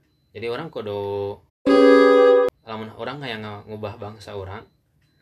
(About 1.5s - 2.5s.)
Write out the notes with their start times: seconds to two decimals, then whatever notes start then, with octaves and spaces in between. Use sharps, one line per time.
1.67 C#4 G4 G#4 B4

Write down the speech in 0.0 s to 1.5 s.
Jadi orang kudu